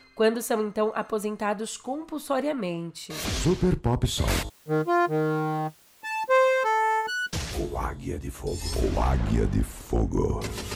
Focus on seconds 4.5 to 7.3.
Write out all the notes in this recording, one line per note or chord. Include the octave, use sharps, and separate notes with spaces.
D#3
F4
D#3
A5
C5
A4
F#6